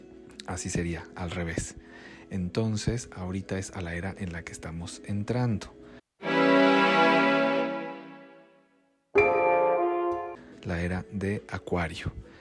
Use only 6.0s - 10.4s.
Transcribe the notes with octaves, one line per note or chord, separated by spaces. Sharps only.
E3 G3 A#3 C#4 E4 B4
D3 F3 G#4 D7
F4